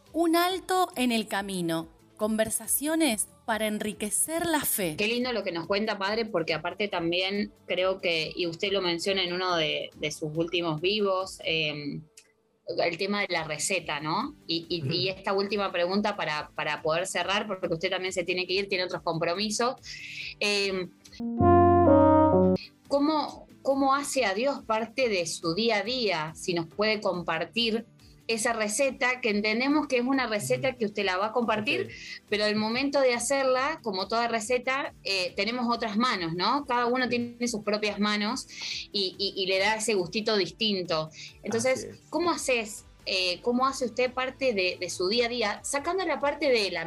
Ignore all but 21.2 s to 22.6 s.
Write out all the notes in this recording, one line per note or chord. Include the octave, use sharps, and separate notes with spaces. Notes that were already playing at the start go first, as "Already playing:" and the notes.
Already playing: A#3
F#2 F4
C#4 D#4
F#3